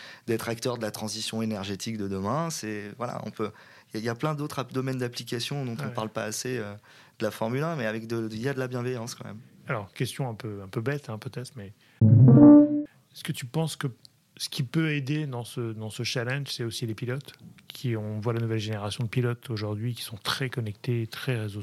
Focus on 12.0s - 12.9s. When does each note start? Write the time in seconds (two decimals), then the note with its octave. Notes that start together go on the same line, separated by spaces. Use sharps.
12.01 A2
12.10 C#3
12.19 C3
12.28 A#3
12.37 D4